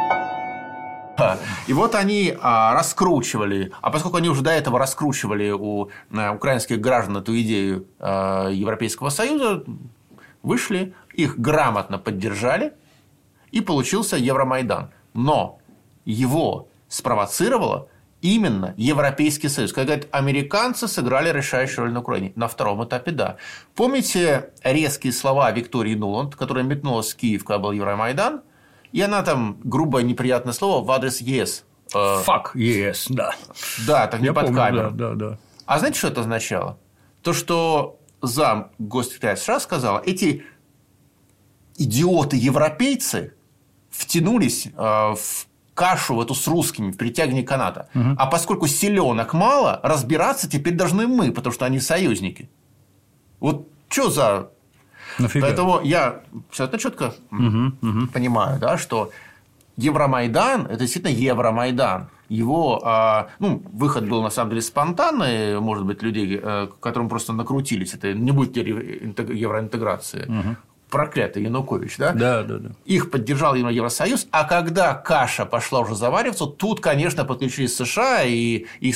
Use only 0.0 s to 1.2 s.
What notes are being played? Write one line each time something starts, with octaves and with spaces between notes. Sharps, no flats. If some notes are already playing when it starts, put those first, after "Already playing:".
Already playing: F#5 A5
F#5